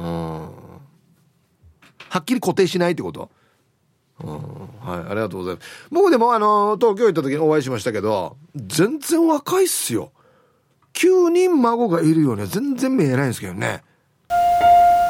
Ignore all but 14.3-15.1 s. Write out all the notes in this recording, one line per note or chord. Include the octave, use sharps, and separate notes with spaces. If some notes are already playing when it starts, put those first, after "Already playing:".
Already playing: F5
F5